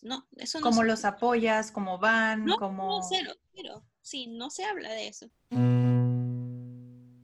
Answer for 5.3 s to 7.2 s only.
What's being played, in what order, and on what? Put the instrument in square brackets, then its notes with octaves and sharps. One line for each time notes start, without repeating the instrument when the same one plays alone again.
[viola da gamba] B2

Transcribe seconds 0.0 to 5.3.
No, eso no. ¿Cómo los apoyas? ¿Cómo van? No, ¿Cómo... no, cero, cero. Sí, no se habla de eso.